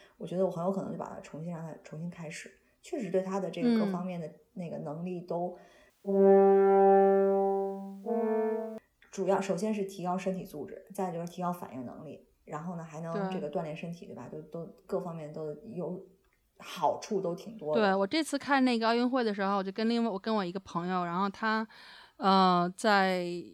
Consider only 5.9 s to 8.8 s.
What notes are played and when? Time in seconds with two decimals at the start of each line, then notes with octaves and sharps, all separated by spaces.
6.08 G3
8.06 A3 A#3